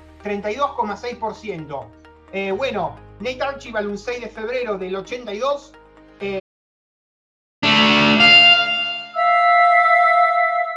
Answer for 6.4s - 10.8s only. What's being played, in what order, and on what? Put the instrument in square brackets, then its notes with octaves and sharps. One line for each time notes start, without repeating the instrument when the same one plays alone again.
[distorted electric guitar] A3 D4
F5
[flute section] E5 F5 E6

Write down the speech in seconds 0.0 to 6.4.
32,6%. bueno, Nate Archibald, un 6 de febrero del 82,